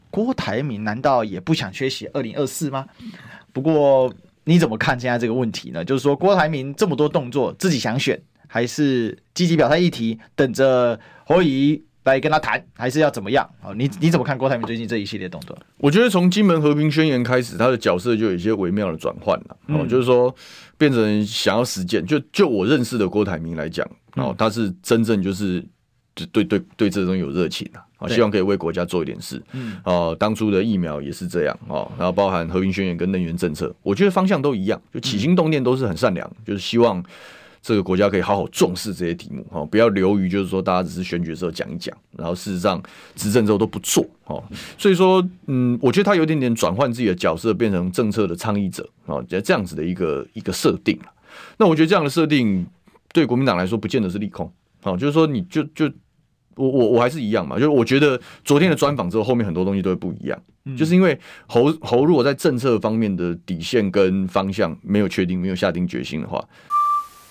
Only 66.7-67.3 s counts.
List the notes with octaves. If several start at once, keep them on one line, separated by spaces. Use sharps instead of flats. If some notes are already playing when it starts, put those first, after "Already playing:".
D6